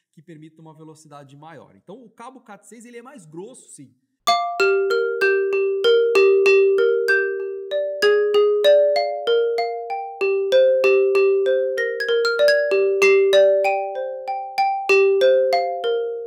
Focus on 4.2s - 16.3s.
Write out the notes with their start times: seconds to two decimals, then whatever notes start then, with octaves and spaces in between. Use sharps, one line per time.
4.27 F5 D6
4.60 G4 F6
4.90 A#4 F6
5.21 G4 G6
5.53 G4
5.84 A#4
6.15 G4
6.46 G4
6.78 A#4
7.08 G4 G6
7.40 G4
7.71 D5
8.02 G#4 G#6
8.34 G#4
8.64 D5
8.96 F5
9.27 A#4
9.58 F5
9.90 G5
10.21 G4
10.52 C5
10.84 G4
11.15 G4
11.46 C5
11.77 A#4 A#6
12.00 G#6
12.09 A#4
12.25 F6
12.39 D5
12.48 G#6
12.71 G4
13.02 G4 C7
13.33 D5
13.65 G5 D#7
13.95 C5
14.28 G5
14.58 G5
14.89 G4
15.21 C5
15.53 F5
15.84 A#4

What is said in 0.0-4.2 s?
que permita uma velocidade maior. Então, o cabo CAT6 ele é mais grosso, sim,